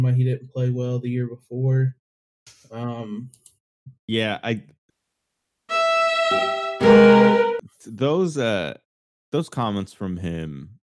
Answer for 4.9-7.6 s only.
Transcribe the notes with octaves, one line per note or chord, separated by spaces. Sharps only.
E5
G4
C3 G#3 A#4 B4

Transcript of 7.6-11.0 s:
those uh those comments from him